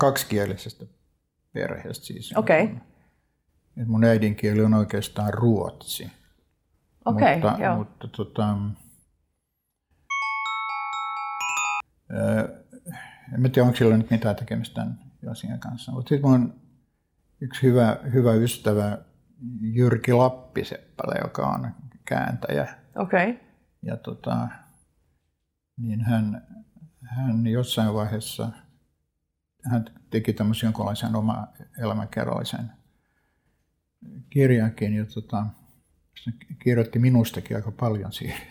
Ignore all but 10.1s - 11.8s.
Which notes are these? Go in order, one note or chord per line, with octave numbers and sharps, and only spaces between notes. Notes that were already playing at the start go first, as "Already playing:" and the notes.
Already playing: C#6 C#7
A5
E6
G#5
E6
G#5
B5 D#7
E7
D#6 D#7
G#5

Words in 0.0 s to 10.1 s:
kaksikielisestä perheestä siis. Okei. Okay. Mun äidinkieli on oikeastaan ruotsi. Okei, okay, mutta, joo. Mutta tota,